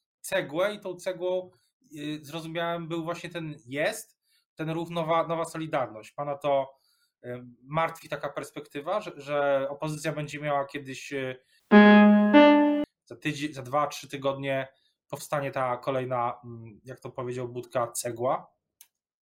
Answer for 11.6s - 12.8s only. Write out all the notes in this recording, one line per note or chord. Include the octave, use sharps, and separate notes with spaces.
G#3
D4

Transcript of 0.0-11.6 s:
cegłę i tą cegłą zrozumiałem był właśnie ten jest, ten ruch Nowa, nowa Solidarność. Pana to y, martwi taka perspektywa, że, że opozycja będzie miała kiedyś y,